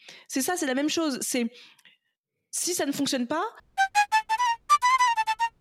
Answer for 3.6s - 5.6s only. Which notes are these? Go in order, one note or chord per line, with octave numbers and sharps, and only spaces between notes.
G5
G#5
A5
A5
B5
A#5
D6
B5
C6
B5
A#5
A5
A5
A#5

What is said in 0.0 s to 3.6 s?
c'est ça, c'est la même chose. C'est si ça ne fonctionne pas,